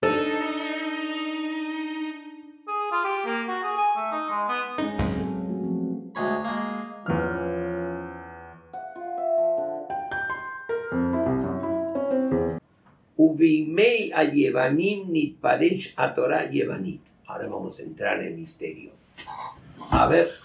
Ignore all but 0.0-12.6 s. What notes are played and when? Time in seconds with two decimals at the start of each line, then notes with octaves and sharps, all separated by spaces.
0.03 D4 D#4 A4
2.68 G#4
2.92 F4
3.04 G4
3.26 A#3
3.48 F#4
3.63 G#4
3.77 G#5
3.96 A3
4.12 D#4
4.30 G#3
4.48 B3
4.78 G#3 C#4 D#4 G#4
4.98 C#2 G#2 F#3 C4 F5
5.18 B3 A4
5.49 A3 F#4
5.64 F3 B3 C4
6.15 D2 G#3 C#5 B5
6.45 G#3 A#3
7.06 E2 E3 F3 C#4 F4 F6
8.73 F#5
8.96 F4
9.18 E5
9.38 F3
9.58 D3
9.90 G5
10.11 G6
10.30 C6
10.69 A#4
10.92 F2
11.13 E4
11.26 C2
11.44 F#2
11.63 E4
11.95 C#4
12.11 C4
12.31 E2